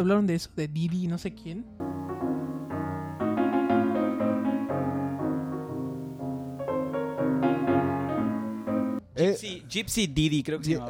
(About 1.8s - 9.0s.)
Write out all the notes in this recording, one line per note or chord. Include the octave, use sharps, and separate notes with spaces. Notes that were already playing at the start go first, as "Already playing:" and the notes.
Already playing: F#2 D#3 C#4 F4
F#4
F2 D#3 C#4 F4
F#2 D#3
A2 D#4 F#4
C#4 F4
C#4 F4
A2 C#4 F4
C4 D#4
A2 C4 D#4
C#4
F#2 C#3 C4 D#4
C#4
F2 D#3 D#4 F#4
F#4 A#4
F2 C3 D#3
F2 C#3
C#5
F2 D#3 A4 C5
A#4 C#5
F2 C3 D#3 A#4 C#5
C#4 F4
F#2 C#3 C#4 F4
D#4
A2 C#4
A2 C4 D#4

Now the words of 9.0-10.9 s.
eh, Gypsy, Gypsy Didi, creo que se llama.